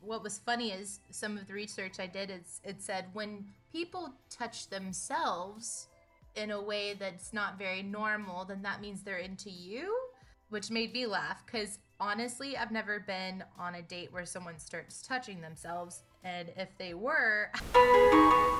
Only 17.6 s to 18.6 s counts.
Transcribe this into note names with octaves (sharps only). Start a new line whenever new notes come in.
B3 B5
G#4
D#4 C#6
B3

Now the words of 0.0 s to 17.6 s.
what was funny is some of the research I did is it said when people touch themselves in a way that's not very normal, then that means they're into you, which made me laugh because honestly, I've never been on a date where someone starts touching themselves, and if they were,